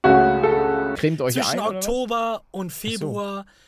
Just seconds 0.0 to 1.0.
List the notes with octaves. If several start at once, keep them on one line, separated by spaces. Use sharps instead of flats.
C#2 C#3 A3 C#4 F#4
A4